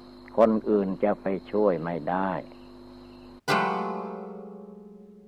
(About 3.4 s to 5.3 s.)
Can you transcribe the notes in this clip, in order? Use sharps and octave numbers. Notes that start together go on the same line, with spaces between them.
F#3 G#3 A3 F4 G4 B4